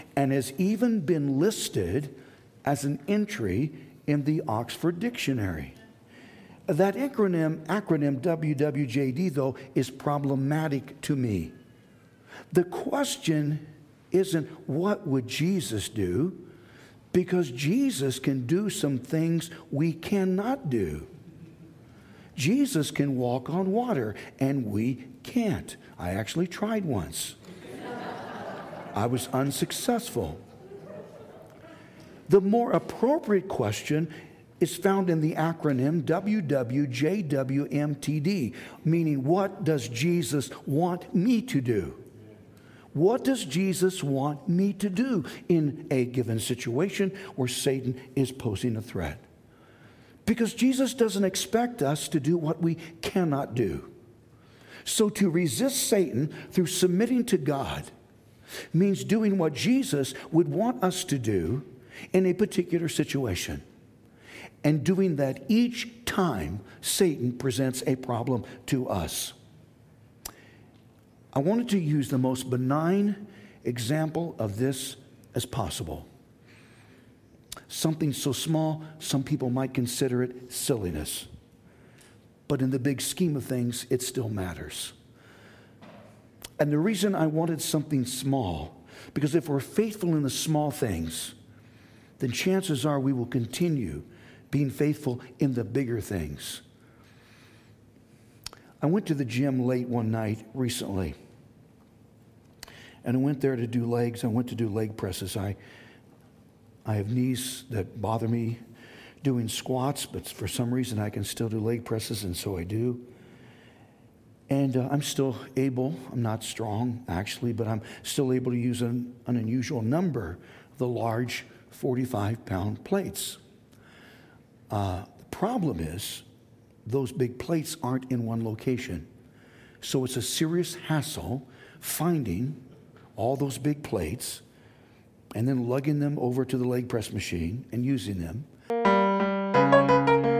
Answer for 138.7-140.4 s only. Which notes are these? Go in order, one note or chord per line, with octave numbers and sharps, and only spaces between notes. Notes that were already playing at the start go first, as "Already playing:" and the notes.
Already playing: A#3
G3
G3
C#3 B4
C#5
C#3 B4
A#4
A#3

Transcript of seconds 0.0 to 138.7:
and has even been listed as an entry in the Oxford Dictionary. That acronym, acronym WWJD, though, is problematic to me. The question isn't what would Jesus do? Because Jesus can do some things we cannot do. Jesus can walk on water, and we can't. I actually tried once. I was unsuccessful. The more appropriate question is found in the acronym WWJWMTD, meaning what does Jesus want me to do? What does Jesus want me to do in a given situation where Satan is posing a threat? Because Jesus doesn't expect us to do what we cannot do. So to resist Satan through submitting to God means doing what Jesus would want us to do in a particular situation. And doing that each time Satan presents a problem to us. I wanted to use the most benign example of this as possible. Something so small, some people might consider it silliness. But in the big scheme of things, it still matters. And the reason I wanted something small, because if we're faithful in the small things, then chances are we will continue being faithful in the bigger things. I went to the gym late one night recently. And I went there to do legs. I went to do leg presses. I, I have knees that bother me doing squats, but for some reason I can still do leg presses, and so I do. And uh, I'm still able, I'm not strong actually, but I'm still able to use an, an unusual number of the large 45 pound plates. Uh, the problem is, those big plates aren't in one location. So it's a serious hassle finding all those big plates and then lugging them over to the leg press machine and using them.